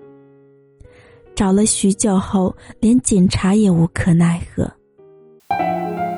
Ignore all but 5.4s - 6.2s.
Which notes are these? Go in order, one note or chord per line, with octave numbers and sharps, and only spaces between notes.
G5
F3 E5 F#5
G#3
F5